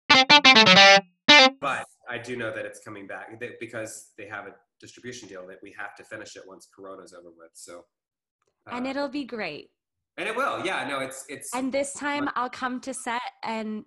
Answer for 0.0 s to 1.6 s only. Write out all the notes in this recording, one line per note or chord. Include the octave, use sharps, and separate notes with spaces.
D4
C4
D4
C4
A3
F#3
G3
D4
C4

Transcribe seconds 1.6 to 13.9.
but i do know that it's coming back because they have a distribution deal that we have to finish it once corona's over with so uh, and it'll be great. and it will yeah no it's it's And this time I'll come to set and